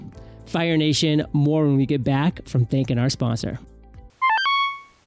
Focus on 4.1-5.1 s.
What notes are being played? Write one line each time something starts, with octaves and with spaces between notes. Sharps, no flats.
C6
A5
G6
C#6